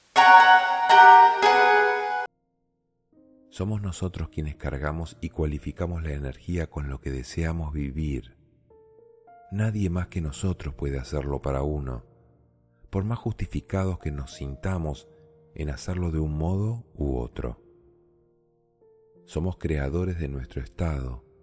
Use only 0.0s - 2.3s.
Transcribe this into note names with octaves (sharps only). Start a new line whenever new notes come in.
C#5 F#5 G5 A#5
F#5
G4 A#4 F#5 A#5
G#4 B4 F#5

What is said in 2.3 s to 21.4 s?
Somos nosotros quienes cargamos y cualificamos la energía con lo que deseamos vivir. Nadie más que nosotros puede hacerlo para uno, por más justificados que nos sintamos en hacerlo de un modo u otro. Somos creadores de nuestro estado,